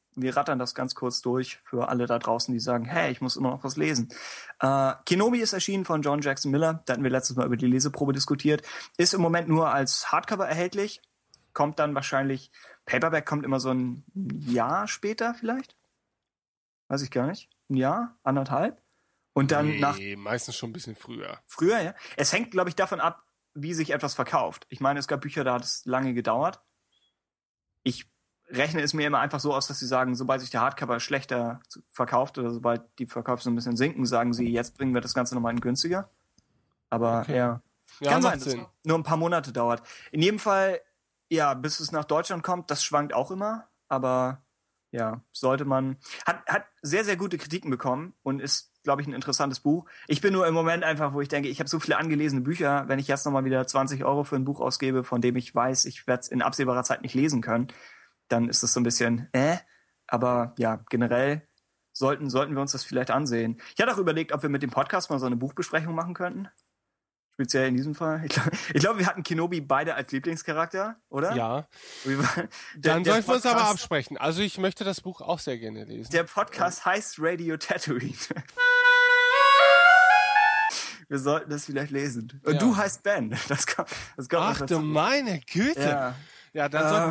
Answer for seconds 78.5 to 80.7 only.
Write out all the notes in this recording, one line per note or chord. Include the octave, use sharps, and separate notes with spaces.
B4
B4
B4
C#5
F5
F#5
G#5
A5